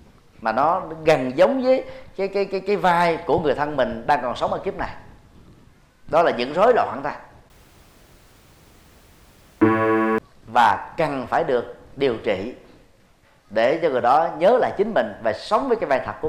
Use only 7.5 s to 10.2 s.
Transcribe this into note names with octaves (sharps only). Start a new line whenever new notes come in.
A2